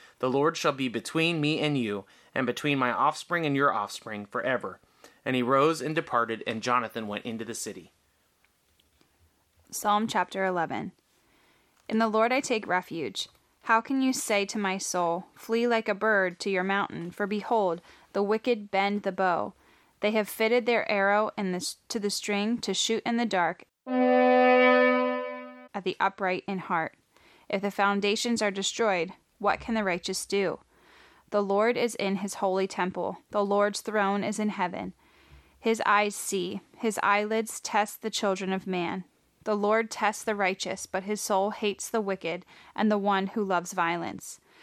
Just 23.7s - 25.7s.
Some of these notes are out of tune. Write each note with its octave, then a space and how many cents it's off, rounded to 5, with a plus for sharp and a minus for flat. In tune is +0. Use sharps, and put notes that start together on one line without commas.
B3 +35 D5 +5